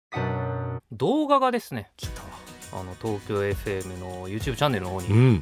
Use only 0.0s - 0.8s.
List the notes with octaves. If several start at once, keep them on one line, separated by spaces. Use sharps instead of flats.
F#2 B2 D4 F#5 D#6 B6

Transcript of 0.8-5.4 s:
動画がですね、あの東京 FM の YouTube チャンネルの方にうん。